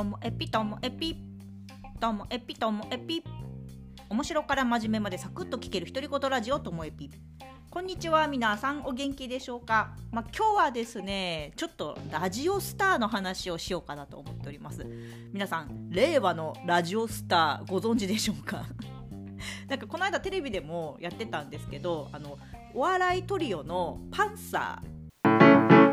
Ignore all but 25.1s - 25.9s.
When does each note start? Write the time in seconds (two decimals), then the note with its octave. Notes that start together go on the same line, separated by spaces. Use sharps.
25.25 A2
25.40 E3 A3 C#4
25.55 A2
25.70 E3 A3 C#4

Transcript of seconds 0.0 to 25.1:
ともエピともエピともエピともエピ。面白から真面目までサクッと聞ける独り言ラジオともエピ。こんにちは皆さんお元気でしょうか、まあ、今日はですねちょっとラジオスターの話をしようかなと思っております。皆さん令和のラジオスターご存知でしょうか？なんかこの間テレビでもやってたんですけどあのお笑いトリオのパンサーっ